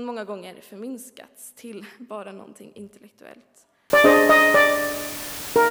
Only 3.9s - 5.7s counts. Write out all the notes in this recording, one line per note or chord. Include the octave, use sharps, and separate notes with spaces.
D5
D4 G#4 C5 D#5
D#5
D5
A#4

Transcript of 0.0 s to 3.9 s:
många gånger förminskats till bara någonting intellektuellt